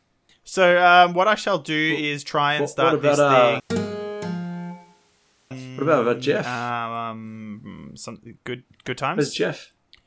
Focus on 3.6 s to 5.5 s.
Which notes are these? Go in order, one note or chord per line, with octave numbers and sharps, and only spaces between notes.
A#3
G#3
F3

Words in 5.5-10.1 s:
thing. what about- about Jeff? Um, something good. Good times. Where's Jeff?